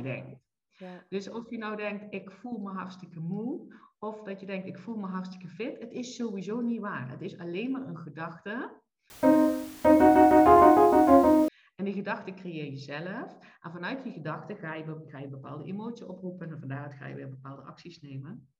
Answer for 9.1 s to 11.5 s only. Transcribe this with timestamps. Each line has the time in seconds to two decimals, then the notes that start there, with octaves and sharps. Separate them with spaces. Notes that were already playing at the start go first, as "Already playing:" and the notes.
9.23 C4 D#4
9.85 C4 D#4
10.00 D#4 F#4
10.15 D#4 F#4
10.31 D#4 F#4
10.46 F4 G#4
10.56 F4
10.61 D#4 F#4
10.77 F4 G#4
10.92 D#4 F#4
11.07 C#4 F4
11.23 C4 D#4